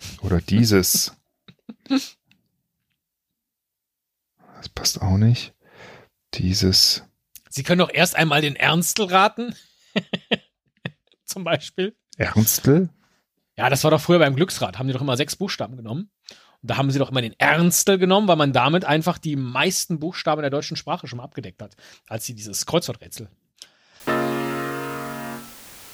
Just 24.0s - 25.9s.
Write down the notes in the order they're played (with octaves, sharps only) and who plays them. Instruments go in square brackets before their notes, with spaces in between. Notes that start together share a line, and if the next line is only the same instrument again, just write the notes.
[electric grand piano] C#3 A#3 F4 D#5 E6 A6